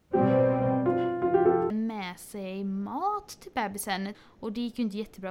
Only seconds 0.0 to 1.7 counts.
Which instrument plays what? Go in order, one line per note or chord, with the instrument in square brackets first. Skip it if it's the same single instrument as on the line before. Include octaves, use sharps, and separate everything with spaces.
[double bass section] B2 G3 C4 [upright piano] G4
[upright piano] F4
F4
G4
A4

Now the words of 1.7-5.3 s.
med sig mat till bebisen. Och det gick ju inte jättebra